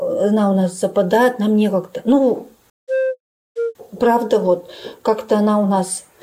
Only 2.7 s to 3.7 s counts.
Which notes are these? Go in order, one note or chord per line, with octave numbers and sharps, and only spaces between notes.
C5
A#4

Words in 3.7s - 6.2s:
правда, вот, как-то она у нас